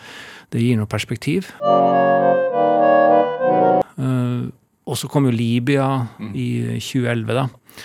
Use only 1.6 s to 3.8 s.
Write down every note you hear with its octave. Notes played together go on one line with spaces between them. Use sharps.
C#3 F#3 A#3 D5
D5
C#5
C5
D#3 G3 A#3 B4
C#5
B4
C3 D#3 F#3 B3 C5
B4
A#4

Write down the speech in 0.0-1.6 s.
det gir noe perspektiv.